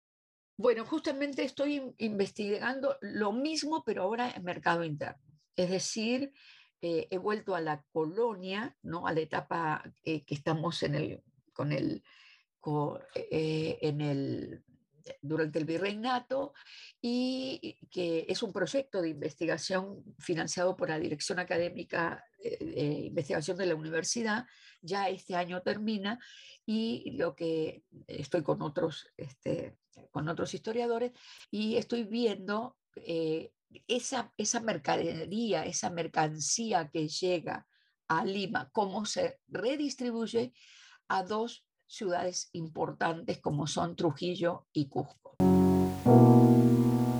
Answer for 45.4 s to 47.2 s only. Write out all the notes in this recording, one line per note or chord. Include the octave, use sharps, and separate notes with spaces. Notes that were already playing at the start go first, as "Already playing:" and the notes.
Already playing: F#2 C#3 F#3 C#4 E4
B2 A#3 E4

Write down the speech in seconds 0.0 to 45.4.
Bueno, justamente estoy investigando lo mismo, pero ahora en mercado interno. Es decir, eh, he vuelto a la colonia, ¿no? a la etapa eh, que estamos en el, con el eh, en el, durante el virreinato y que es un proyecto de investigación financiado por la Dirección Académica de Investigación de la Universidad. Ya este año termina y lo que estoy con otros, este, con otros historiadores y estoy viendo eh, esa, esa mercadería, esa mercancía que llega a Lima, cómo se redistribuye a dos ciudades importantes como son Trujillo y Cusco.